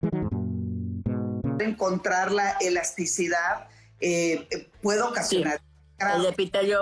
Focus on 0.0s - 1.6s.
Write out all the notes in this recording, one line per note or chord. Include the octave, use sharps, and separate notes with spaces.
E3 G#3
D#3 F#3
E2 G#2
F#2 A#2
G#2 B2
A#2 C#3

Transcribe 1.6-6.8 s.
a encontrar la elasticidad eh, eh, puede ocasionar. El epitelio